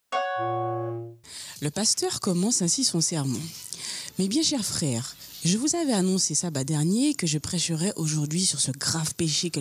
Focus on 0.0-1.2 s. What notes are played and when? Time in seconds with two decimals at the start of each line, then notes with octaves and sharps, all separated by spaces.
0.12 C#5 F#5
0.38 A#2